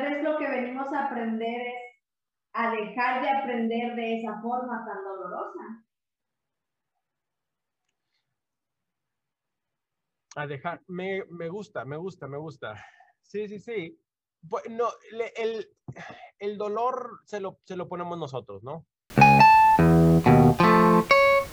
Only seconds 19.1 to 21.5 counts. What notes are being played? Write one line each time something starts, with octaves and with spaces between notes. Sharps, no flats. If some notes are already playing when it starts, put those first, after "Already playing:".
C#2 G#5
A5
E2
D#2 B2
F3 A3
C#5